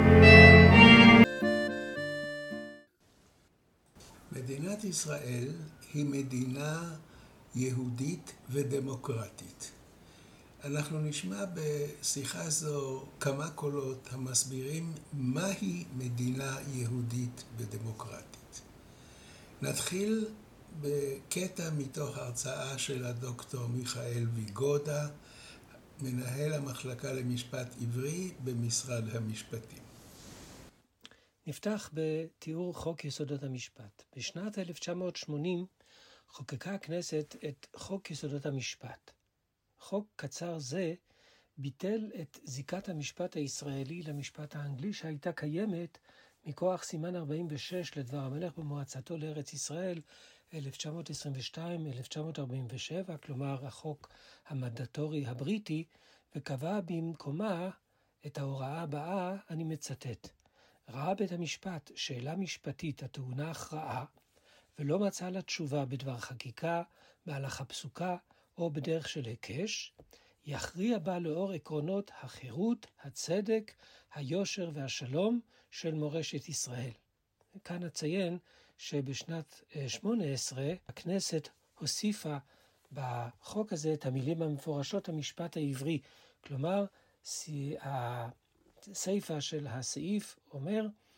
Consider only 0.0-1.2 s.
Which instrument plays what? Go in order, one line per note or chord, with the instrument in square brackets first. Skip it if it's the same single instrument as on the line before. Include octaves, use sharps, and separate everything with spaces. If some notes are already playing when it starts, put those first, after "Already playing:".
Already playing: [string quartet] F2 C#3 F3 A3
E5
A2 G3 A#3 A#4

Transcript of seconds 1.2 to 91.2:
מדינת ישראל היא מדינה יהודית ודמוקרטית. אנחנו נשמע בשיחה זו כמה קולות המסבירים מהי מדינה יהודית ודמוקרטית. נתחיל בקטע מתוך הרצאה של הדוקטור מיכאל ויגודה, מנהל המחלקה למשפט עברי במשרד המשפטים. נפתח בתיאור חוק יסודות המשפט. בשנת 1980 חוקקה הכנסת את חוק יסודות המשפט. חוק קצר זה ביטל את זיקת המשפט הישראלי למשפט האנגלי שהייתה קיימת מכוח סימן 46 לדבר המלך במועצתו לארץ ישראל 1922-1947, כלומר החוק המנדטורי הבריטי, וקבע במקומה את ההוראה הבאה, אני מצטט: ראה בית המשפט שאלה משפטית הטעונה הכרעה, ולא מצא לה תשובה בדבר חקיקה, בהלכה פסוקה או בדרך של היקש, יכריע בה לאור עקרונות החירות, הצדק, היושר והשלום של מורשת ישראל. כאן אציין שבשנת 18 אה, הכנסת הוסיפה בחוק הזה את המילים המפורשות המשפט העברי. כלומר, הסיפה של הסעיף אומר,